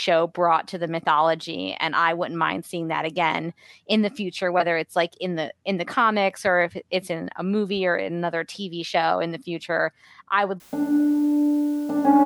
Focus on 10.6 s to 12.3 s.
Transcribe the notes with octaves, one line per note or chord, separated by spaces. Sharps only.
D4
D4
C#4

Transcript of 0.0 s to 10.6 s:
show brought to the mythology and I wouldn't mind seeing that again in the future whether it's like in the in the comics or if it's in a movie or in another TV show in the future. I would